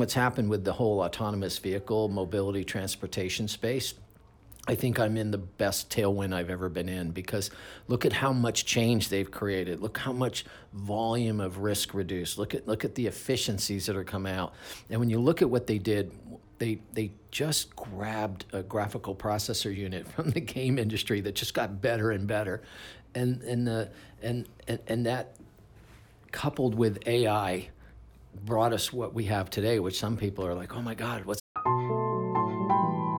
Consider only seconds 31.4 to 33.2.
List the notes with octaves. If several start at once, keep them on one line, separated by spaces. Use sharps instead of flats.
D#6
B2 A5 C6
A3
F#3
A2 A5 C6
G3
G5 B5
E3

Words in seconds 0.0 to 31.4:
what's happened with the whole autonomous vehicle, mobility, transportation space, I think I'm in the best tailwind I've ever been in because look at how much change they've created. Look how much volume of risk reduced. Look at look at the efficiencies that are coming out. And when you look at what they did, they they just grabbed a graphical processor unit from the game industry that just got better and better, and and the and and, and that coupled with AI brought us what we have today, which some people are like, oh my God, what's